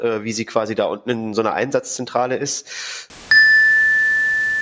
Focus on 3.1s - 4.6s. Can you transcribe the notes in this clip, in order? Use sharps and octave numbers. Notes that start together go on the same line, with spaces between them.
A6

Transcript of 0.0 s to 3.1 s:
äh, wie sie quasi da unten in so einer Einsatzzentrale ist